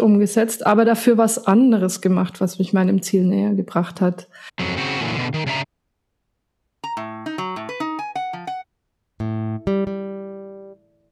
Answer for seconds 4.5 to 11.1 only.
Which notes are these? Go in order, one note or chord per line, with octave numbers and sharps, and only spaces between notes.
F2 F#3
C#3 C4 F#4
A#2 D3 E3 F#3
B2 D3
D#3
C#3 D4 E5 A#5
A#5
A2
D#4
F#3
A2
B4
D#4
G#5
F#5
F3
F#5
A2
G3
G3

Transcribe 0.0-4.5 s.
umgesetzt, aber dafür was anderes gemacht, was mich meinem Ziel näher gebracht hat.